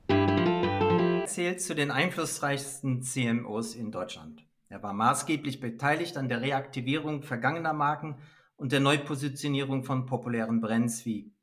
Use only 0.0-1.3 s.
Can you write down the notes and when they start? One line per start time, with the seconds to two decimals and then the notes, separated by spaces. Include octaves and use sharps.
0.09 G2 E4 G4
0.28 E4 G4
0.37 F3
0.46 F4 A4
0.63 G2 G4 B4
0.81 F4 A4
0.90 F3
0.98 E4 G4